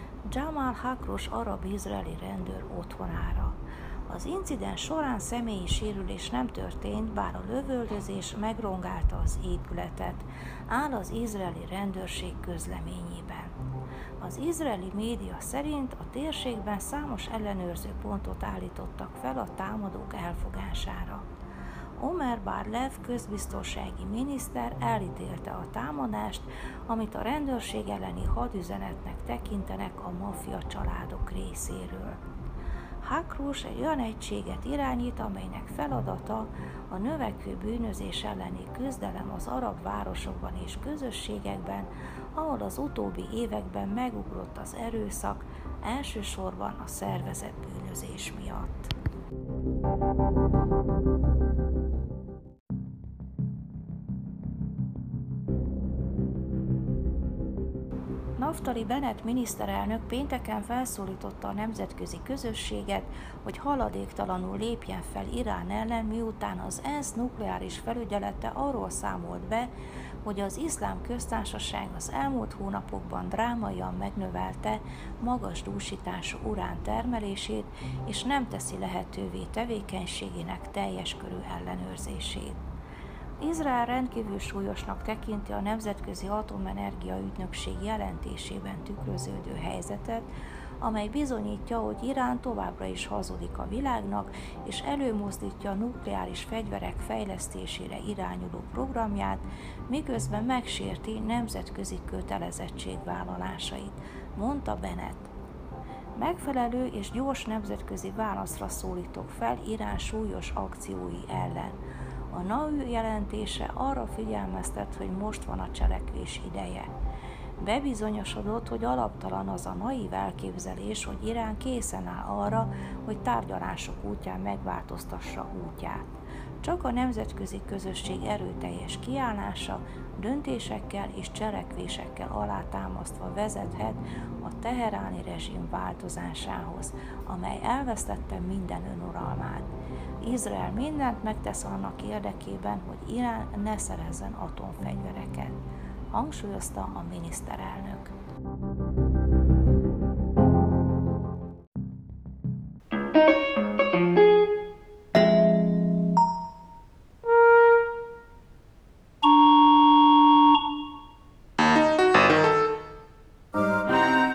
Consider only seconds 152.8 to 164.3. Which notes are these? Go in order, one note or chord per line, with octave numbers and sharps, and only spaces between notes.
C#2
D#4
C#5
G#2
C#5
F3
G#4
F2 G#3 E5
A#5
A#4
D4 A#5 C#6
D#2
D#4
F#4
G1
D#3
A4
G#2 G3 D#4 C5 D6 F6
C#3 C4 E4 G4 F#5 A#5 G6